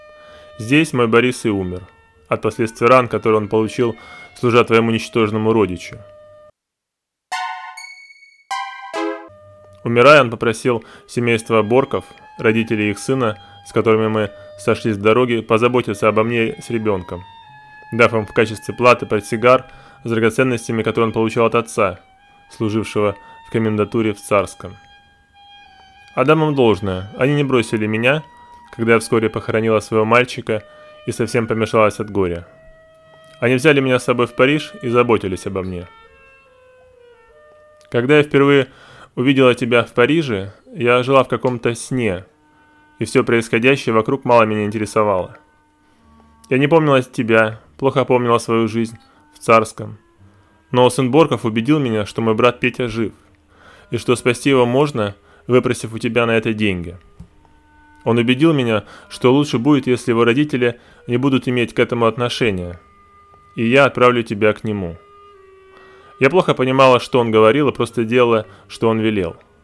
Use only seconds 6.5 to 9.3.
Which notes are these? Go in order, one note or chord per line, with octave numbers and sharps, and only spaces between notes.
F#5 A5 A#5 C6
C#7
G5 B5 C6
E4 G#4 C5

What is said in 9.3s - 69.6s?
Умирая, он попросил семейство Борков, родителей их сына, с которыми мы сошлись в дороге, позаботиться обо мне с ребенком– дав им в качестве платы портсигар с драгоценностями, которые он получал от отца, служившего в комендатуре в Царском. Отдам им должное, они не бросили меня, когда я вскоре похоронила своего мальчика и совсем помешалась от горя. Они взяли меня с собой в Париж и заботились обо мне. Когда я впервые увидела тебя в Париже, я жила в каком-то сне, и все происходящее вокруг мало меня интересовало. Я не помнила тебя, плохо помнила свою жизнь в Царском. Но сын Борков убедил меня, что мой брат Петя жив, и что спасти его можно, выпросив у тебя на это деньги. Он убедил меня, что лучше будет, если его родители не будут иметь к этому отношения, и я отправлю тебя к нему. Я плохо понимала, что он говорил, и просто делала, что он велел.